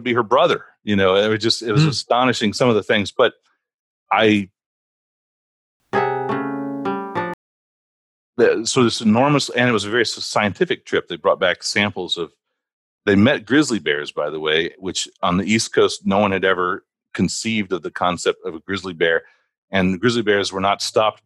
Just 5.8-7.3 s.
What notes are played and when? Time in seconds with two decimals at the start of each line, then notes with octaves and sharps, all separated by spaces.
5.93 C3 G#4 E5 F#5
6.29 C#3 A3
6.85 G3
7.15 F3 D4